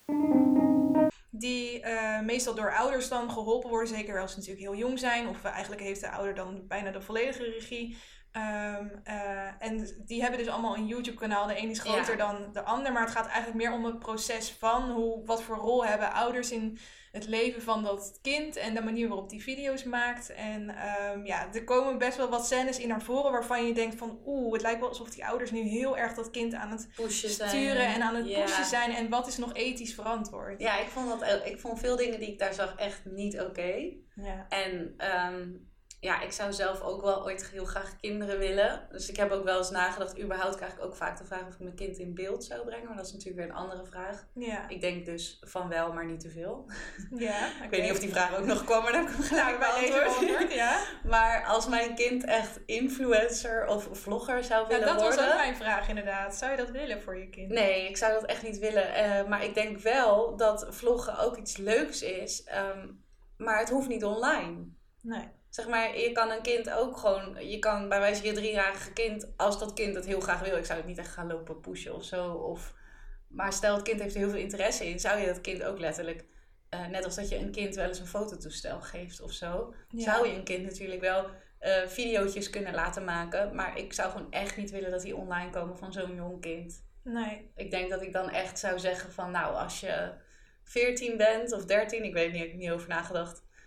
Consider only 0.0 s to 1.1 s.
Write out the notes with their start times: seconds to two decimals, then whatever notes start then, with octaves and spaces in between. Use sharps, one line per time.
0.09 D4
0.20 D#4
0.31 C4 D4
0.56 C#4 D#4
0.95 D#4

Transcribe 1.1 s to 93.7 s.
Die eh, meestal door ouders dan geholpen worden. Zeker als ze natuurlijk heel jong zijn. Of eigenlijk heeft de ouder dan bijna de volledige regie. Ehm, eh, en die hebben dus allemaal een YouTube kanaal. De een is groter Ja. dan de ander. Maar het gaat eigenlijk meer om het proces van hoe, wat voor rol hebben ouders in het leven van dat kind. En de manier waarop die video's maakt. En ehm, ja, er komen best wel wat scènes in naar voren waarvan je denkt van oeh, het lijkt wel alsof die ouders nu heel erg dat kind aan het Pushen zijn. sturen en aan het Ja. pushen zijn. En wat is nog ethisch verantwoord? Ja, ik vond, dat, ik vond veel dingen die ik daar zag echt niet oké. Ja. En ehm, ja, ik zou zelf ook wel ooit heel graag kinderen willen. Dus ik heb ook wel eens nagedacht, überhaupt krijg ik ook vaak de vraag of ik mijn kind in beeld zou brengen. Maar dat is natuurlijk weer een andere vraag. Ja. Ik denk dus van wel, maar niet te veel. ja Ik weet niet of die vraag ook nog kwam, maar dan heb ik hem gelijk beantwoord. antwoord, ja. Maar als mijn kind echt influencer of vlogger zou ja. willen Dat was worden... ook mijn vraag inderdaad. Zou je dat willen voor je kind? Nee, ik zou dat echt niet willen. Eh, maar ik denk wel dat vloggen ook iets leuks is. Ehm, maar het hoeft niet online. Nee. Zeg maar, je kan een kind ook gewoon... Je kan bij wijze van je driejarige kind... Als dat kind het heel graag wil... Ik zou het niet echt gaan lopen pushen of zo. Of, maar stel het kind heeft er heel veel interesse in... Zou je dat kind ook letterlijk... eh, net als dat je een kind wel eens een fototoestel geeft of zo... Ja. Zou je een kind natuurlijk wel eh videootjes kunnen laten maken. Maar ik zou gewoon echt niet willen dat die online komen van zo'n jong kind. Nee. Ik denk dat ik dan echt zou zeggen van nou, als je 14 bent of 13, ik weet niet, ik heb er niet over nagedacht.